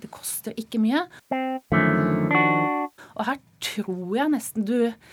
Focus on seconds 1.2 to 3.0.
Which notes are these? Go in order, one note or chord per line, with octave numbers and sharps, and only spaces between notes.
C4
F#2 D3 D#3 F3 A3 C#4
D4 F#4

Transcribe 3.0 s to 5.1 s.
Og her tror jeg nesten du